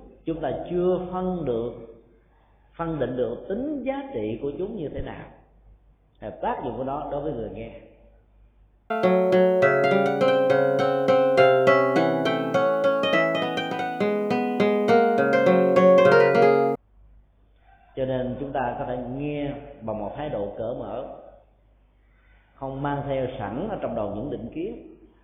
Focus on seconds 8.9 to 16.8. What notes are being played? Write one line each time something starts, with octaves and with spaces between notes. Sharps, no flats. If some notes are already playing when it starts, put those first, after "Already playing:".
Already playing: A3 F5
F#3
F#3
C#3 E5
F5
G3
F#5
C4
G5
C#3 F#5
C4 F#5
C4 F#5
C3 F5
C#4 E5
E3 F#5
A3 G5
C#4 F#5
C#4
D#5
E3 E5
D#5
B3
G5
B3
F#5
G#3
B3
G#3
A#3 F#5
C#3
C5
F#3
F#3 C#5
C5
C#3
A#4
B4
A#3
G#4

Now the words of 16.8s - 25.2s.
Cho nên chúng ta có thể nghe bằng một thái độ cởi mở, không mang theo sẵn ở trong đầu những định kiến